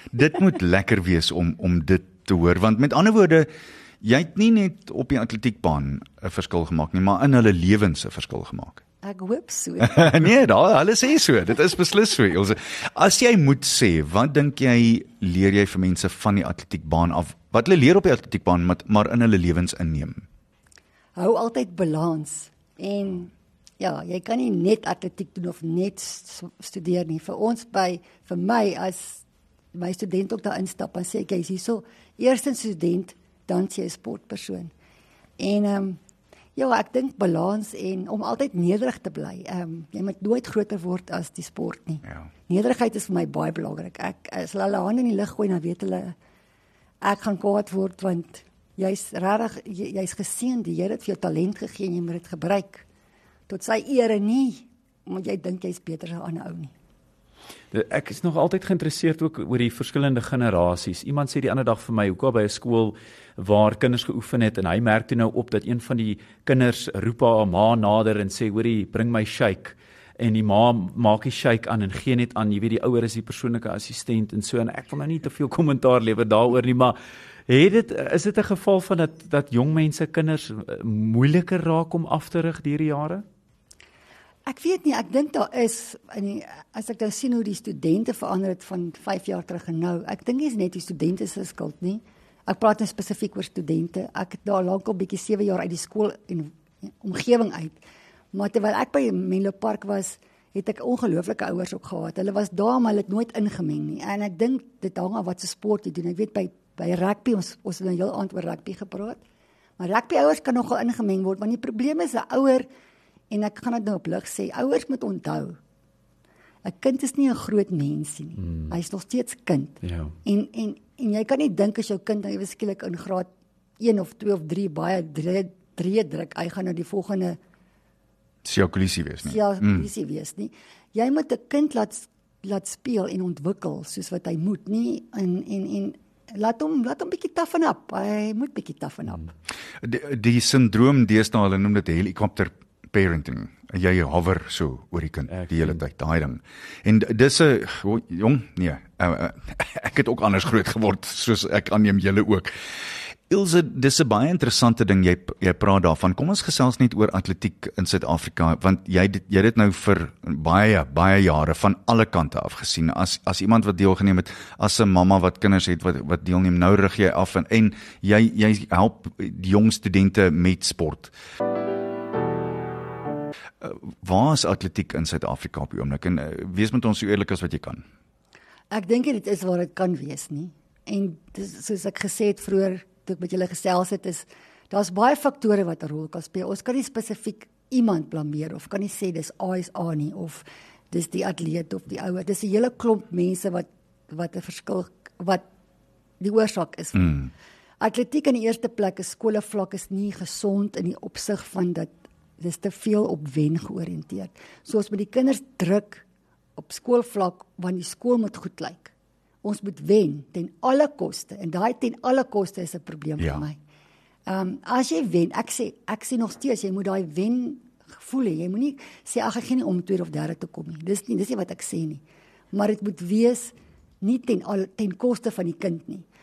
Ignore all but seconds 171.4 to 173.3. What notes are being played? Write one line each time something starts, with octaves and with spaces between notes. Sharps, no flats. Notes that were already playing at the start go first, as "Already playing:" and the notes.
Already playing: A2 G3 B3 D4 B4 D5
E4
G4
E2 B2 G3 A4
D3 A3 D4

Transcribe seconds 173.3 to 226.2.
Uh, waar is atletiek in Suid-Afrika op die oomblik? En uh, wees met ons so eerlik as wat jy kan. Ek dink dit is waar dit kan wees nie. En dis soos ek gesê het vroeër toe ek met julle gesels het is daar's baie faktore wat 'n rol kan speel. Ons kan nie spesifiek iemand blameer of kan nie sê dis ASA nie of dis die atleet of die ouer. Dis 'n hele klomp mense wat wat 'n verskil wat die oorsaak is. Mm. Atletiek in die eerste plek is skole vlak is nie gesond in die opsig van dat dis te veel op wen georiënteerd. So ons moet die kinders druk op skoolvlak want die skool moet goed lyk. Ons moet wen ten alle koste en daai ten alle koste is 'n probleem Ja. vir my. Ehm um, as jy wen, ek sê ek sê nog steeds jy moet daai wen gevoel hê. Jy moenie sê ag ek gee nie om tweede of derde te kom nie. Dis nie dis nie wat ek sê nie. Maar dit moet wees nie ten al ten koste van die kind nie.